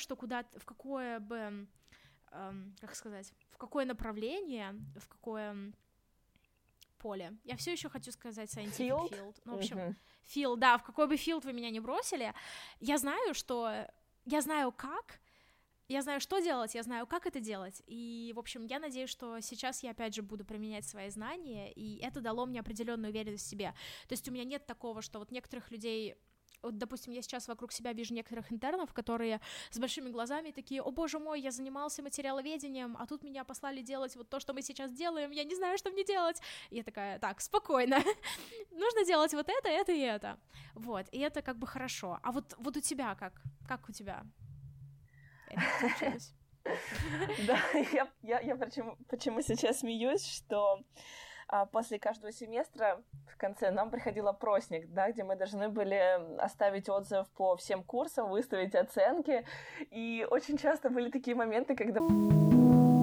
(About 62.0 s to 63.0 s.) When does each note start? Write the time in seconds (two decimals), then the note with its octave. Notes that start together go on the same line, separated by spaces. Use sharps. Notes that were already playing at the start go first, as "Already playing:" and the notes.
Already playing: E4
62.09 G#3
62.30 D#3
62.51 B3
62.72 D#3